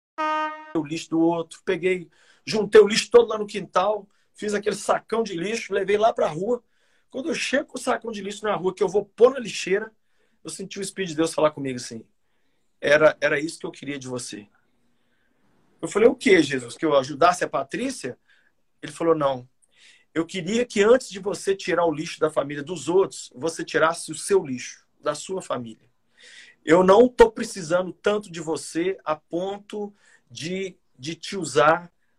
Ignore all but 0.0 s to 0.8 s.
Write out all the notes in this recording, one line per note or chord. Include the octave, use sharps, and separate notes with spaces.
D#4